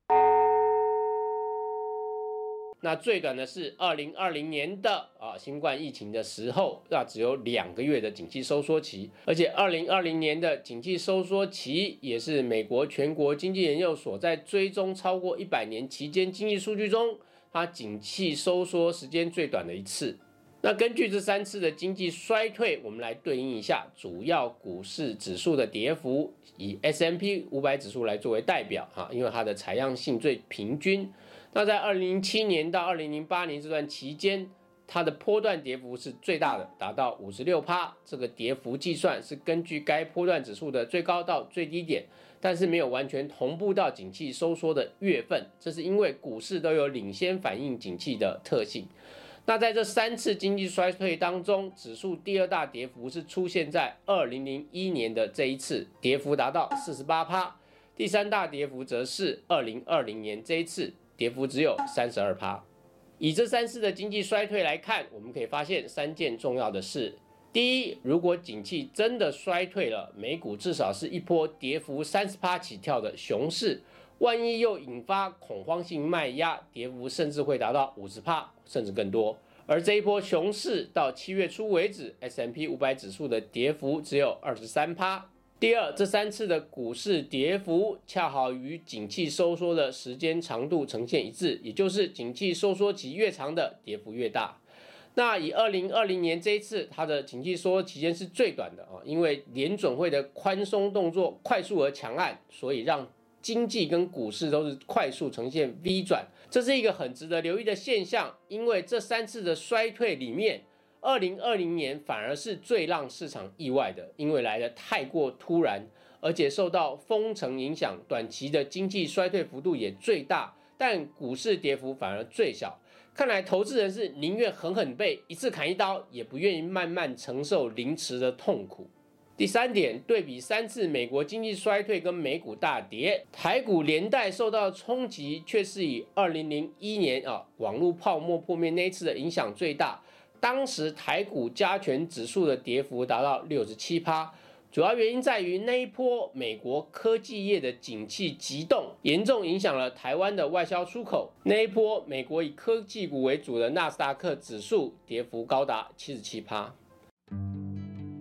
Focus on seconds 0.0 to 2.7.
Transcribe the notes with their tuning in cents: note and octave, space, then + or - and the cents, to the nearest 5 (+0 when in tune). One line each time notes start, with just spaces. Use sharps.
A4 -40 F#5 +15 A#5 -25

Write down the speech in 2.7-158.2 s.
那最短的是二零二零年的啊新冠疫情的时候，那只有两个月的景气收缩期。而且二零二零年的景气收缩期也是美国全国经济研究所在追踪超过一百年期间经济数据中，它景气收缩时间最短的一次。那根据这三次的经济衰退，我们来对应一下主要股市指数的跌幅，以 S M P 五百指数来作为代表哈，因为它的采样性最平均。那在二零零七年到二零零八年这段期间，它的波段跌幅是最大的，达到五十六趴。这个跌幅计算是根据该波段指数的最高到最低点，但是没有完全同步到景气收缩的月份，这是因为股市都有领先反映景气的特性。那在这三次经济衰退当中，指数第二大跌幅是出现在二零零一年的这一次，跌幅达到四十八趴；第三大跌幅则是二零二零年这一次，跌幅只有三十二趴。以这三次的经济衰退来看，我们可以发现三件重要的事：第一，如果景气真的衰退了，美股至少是一波跌幅三十趴起跳的熊市。万一又引发恐慌性卖压，跌幅甚至会达到五十帕，甚至更多。而这一波熊市到七月初为止，S M P 五百指数的跌幅只有二十三帕。第二，这三次的股市跌幅恰好与景气收缩的时间长度呈现一致，也就是景气收缩期越长的跌幅越大。那以二零二零年这一次，它的景气收缩期间是最短的啊，因为联准会的宽松动作快速而强悍，所以让。经济跟股市都是快速呈现 V 转，这是一个很值得留意的现象。因为这三次的衰退里面，二零二零年反而是最让市场意外的，因为来的太过突然，而且受到封城影响，短期的经济衰退幅度也最大，但股市跌幅反而最小。看来投资人是宁愿狠狠被一次砍一刀，也不愿意慢慢承受凌迟的痛苦。第三点，对比三次美国经济衰退跟美股大跌，台股连带受到冲击，却是以二零零一年啊网络泡沫破灭那次的影响最大。当时台股加权指数的跌幅达到六十七趴，主要原因在于那一波美国科技业的景气急动，严重影响了台湾的外销出口。那一波美国以科技股为主的纳斯达克指数跌幅高达七十七趴。